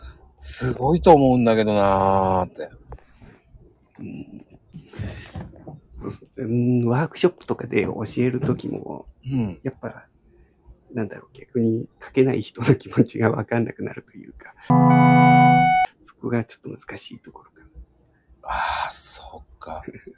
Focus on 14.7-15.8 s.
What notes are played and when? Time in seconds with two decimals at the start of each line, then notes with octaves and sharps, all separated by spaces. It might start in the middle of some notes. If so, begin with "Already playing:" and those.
Already playing: C#3 E3 B3
14.89 F#5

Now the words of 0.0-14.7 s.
すごいと思うんだけどなーって。そうそううんワークショップとかで教えるときも、うん。やっぱ、なんだろう、逆に書けない人の気持ちがわかんなくなるというか、